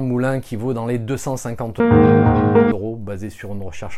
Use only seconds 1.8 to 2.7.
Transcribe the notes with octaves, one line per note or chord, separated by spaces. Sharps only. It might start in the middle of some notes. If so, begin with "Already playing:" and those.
Already playing: A#3
G#2 D#3
G#2 D#3
A#3